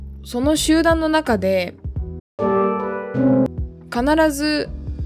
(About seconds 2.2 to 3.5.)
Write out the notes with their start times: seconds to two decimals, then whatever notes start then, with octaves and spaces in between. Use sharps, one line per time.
2.39 G3 A#3 G4 A4 D5
2.80 B4
3.14 C3 G#3 A3 C4 C#4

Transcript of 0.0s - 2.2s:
その集団の中で